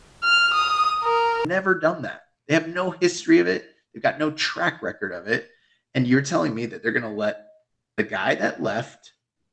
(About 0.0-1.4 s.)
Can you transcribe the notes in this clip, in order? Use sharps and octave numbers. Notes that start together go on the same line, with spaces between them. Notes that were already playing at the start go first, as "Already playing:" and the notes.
F6
D#6
A#4